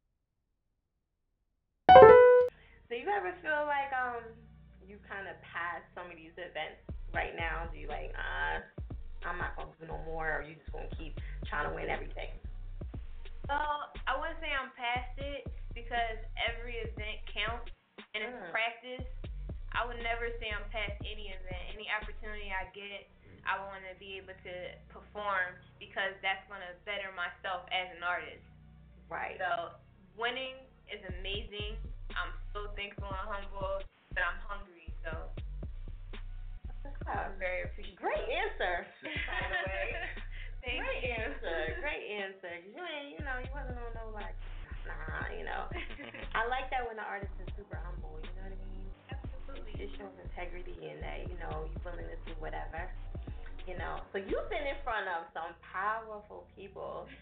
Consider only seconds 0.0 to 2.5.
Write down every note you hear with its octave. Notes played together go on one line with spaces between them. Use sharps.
F#5
C5
A4
B4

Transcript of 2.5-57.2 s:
Do you ever feel like um you kind of passed some of these events right now? Do you like, uh, I'm not gonna do no more, or you just gonna keep trying to win everything? Well, I wouldn't say I'm past it because every event counts and it's Mm. practice. I would never say I'm past any event. Any opportunity I get, I want to be able to perform because that's going to better myself as an artist. Right. So winning is amazing. I'm so thankful and humble, but I'm hungry. So I'm very appreciative. Great answer, by the way. Thank Great you. answer. Great answer. You ain't, you know, you wasn't on no like, nah, you know. I like that when the artist is super humble. You know what I mean? Absolutely. It shows integrity in that. You know, you're willing to do whatever. You know, so you've been in front of some powerful people.